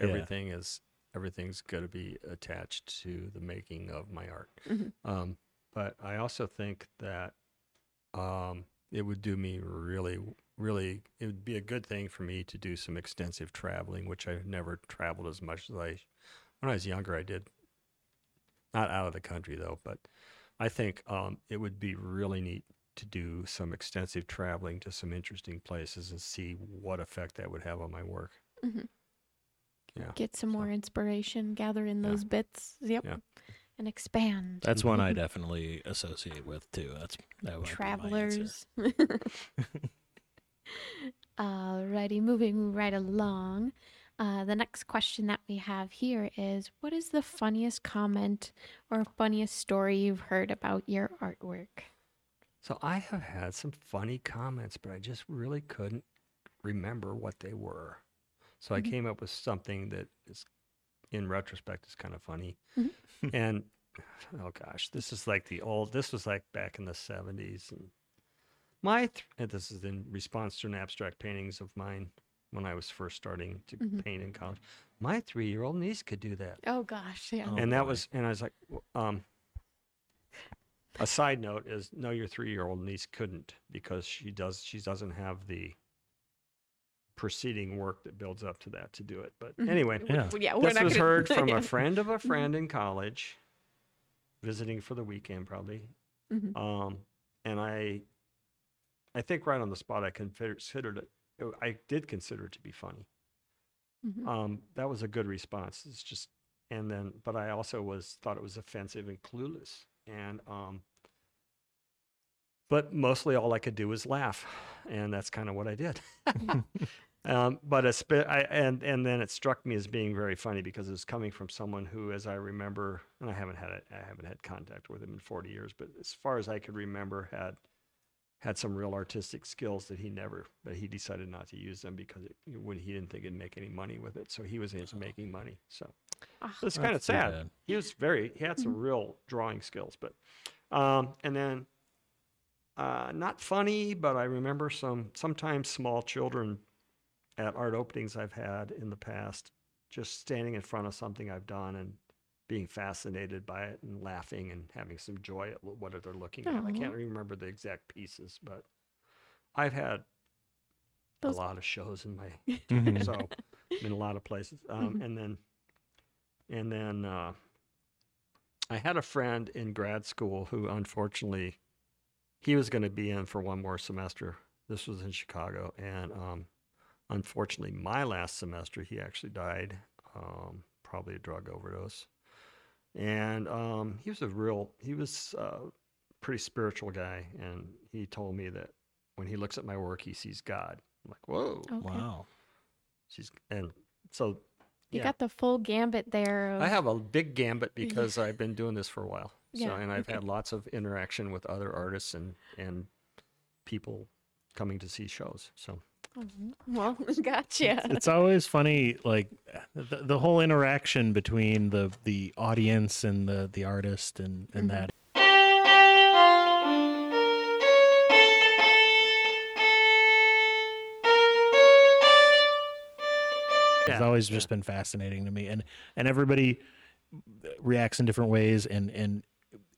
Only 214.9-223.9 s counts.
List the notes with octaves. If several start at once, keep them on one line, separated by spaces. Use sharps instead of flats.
G4
G4
F4
D4
A#4
C#5
A4
A4
A4
A#4
C#5
D5
D5
D5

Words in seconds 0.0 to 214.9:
everything is everything's going to be attached to the making of my art. Um, but I also think that um, it would do me really, really. It would be a good thing for me to do some extensive traveling, which I've never traveled as much as I. When I was younger, I did. Not out of the country though, but I think um, it would be really neat to do some extensive traveling to some interesting places and see what effect that would have on my work. Yeah. get some more inspiration gather in Yeah. those bits yep Yeah. and expand That's one I definitely associate with too. That's that would be my travelers Alrighty, moving right along. Uh, the next question that we have here is What is the funniest comment or funniest story you've heard about your artwork? So I have had some funny comments, but I just really couldn't remember what they were. So I came up with something that is, in retrospect, is kind of funny. and oh gosh, this is like the old. This was like back in the seventies, and my th- and this is in response to an abstract paintings of mine when I was first starting to paint in college. My three-year-old niece could do that Oh gosh, yeah. Oh, and that boy. was and i was like um a side note is no your three-year-old niece couldn't because she does she doesn't have the preceding work that builds up to that to do it but anyway Yeah. yeah, this was gonna- heard from a friend of a friend in college visiting for the weekend probably Mhm. um and i i think right on the spot i considered it i did consider it to be funny Mhm. um, that was a good response. It's just, and then, but I also was thought it was offensive and clueless, and um, but mostly all I could do was laugh, and that's kind of what I did. um, but a sp- I, and and then it struck me as being very funny because it was coming from someone who, as I remember, and I haven't had it, I haven't had contact with him in 40 years, but as far as I could remember, had had some real artistic skills that he never, but he decided not to use them because it, when he didn't think he'd make any money with it. So he was into making money. So Ah. it's kind of sad. He was very, he had some real drawing skills, but, um, and then, uh, not funny, but I remember some, sometimes small children at art openings I've had in the past, just standing in front of something I've done and being fascinated by it and laughing and having some joy at what they're looking at. I can't remember the exact pieces, but I've had Those- a lot of shows in my so in a lot of places. Um, And then, and then uh, I had a friend in grad school who, unfortunately, he was going to be in for one more semester. This was in Chicago, and um, unfortunately, my last semester, he actually died, um, probably a drug overdose. And um, he was a real, he was a pretty spiritual guy, and he told me that when he looks at my work, he sees God. I'm like, whoa. Okay. Wow. She's and so You Yeah. got the full gambit there. Of, I have a big gambit because I've been doing this for a while. So, Yeah, and I've had lots of interaction with other artists and and people coming to see shows. So, well, gotcha. it's always funny like the, the whole interaction between the the audience and the the artist and and that